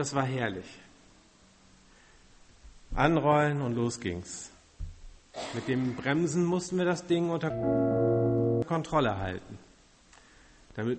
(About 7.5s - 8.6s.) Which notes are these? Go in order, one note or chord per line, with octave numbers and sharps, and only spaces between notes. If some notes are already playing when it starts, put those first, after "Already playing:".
Already playing: A#2 E5
A#3 C#4
A#2
A#3 C#4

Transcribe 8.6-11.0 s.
Kontrolle halten damit